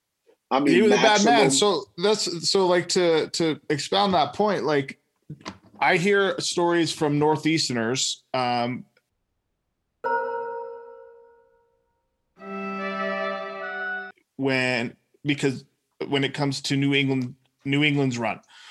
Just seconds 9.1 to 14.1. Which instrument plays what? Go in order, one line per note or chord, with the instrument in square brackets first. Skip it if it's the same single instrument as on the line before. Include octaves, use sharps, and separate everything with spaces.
[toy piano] A#4 C5 A#5
[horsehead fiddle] G3 E5
[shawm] D5
F#5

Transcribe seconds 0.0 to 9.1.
I mean, he was maximum. a bad man. So that's so like to to expound that point. Like I hear stories from Northeasterners um,